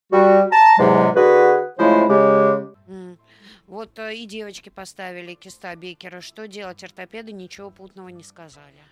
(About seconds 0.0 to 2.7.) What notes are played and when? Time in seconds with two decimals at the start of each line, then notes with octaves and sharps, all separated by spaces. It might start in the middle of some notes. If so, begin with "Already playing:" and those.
0.12 G3 F#4
0.52 A5 A#5
0.78 E2 G#2 C3 F#3 G#3
1.16 D3 F#4 G#4 B4
1.79 C#3 F3 G#3 A3 E4 C5
2.09 C#3 G#3 G4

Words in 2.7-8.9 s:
Mm. Вот э, и девочки поставили киста Бекера. Что делать? Ортопеды ничего путного не сказали.